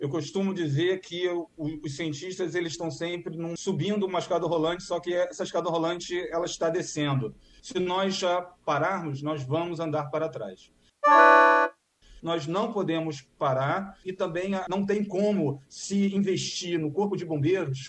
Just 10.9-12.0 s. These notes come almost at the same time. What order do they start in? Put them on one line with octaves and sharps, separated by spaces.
D5 D4 C#5 E4 B4